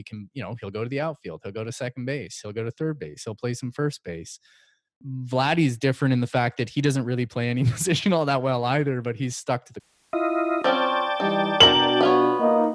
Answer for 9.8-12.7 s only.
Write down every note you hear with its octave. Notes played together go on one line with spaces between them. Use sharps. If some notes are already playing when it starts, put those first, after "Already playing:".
E4 F4 D#5
F3 C4 C#4 D5 G5 A5
E3 G3 D#4
B2 D4 F#4 A#4 A#5 F#7
B3 F4 C#5
A#3 D#4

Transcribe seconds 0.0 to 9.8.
can. You know, he'll go to the outfield, he'll go to second base, he'll go to third base, he'll play some first base. Vladdy's different in the fact that he doesn't really play any position all that well either, but he's stuck to the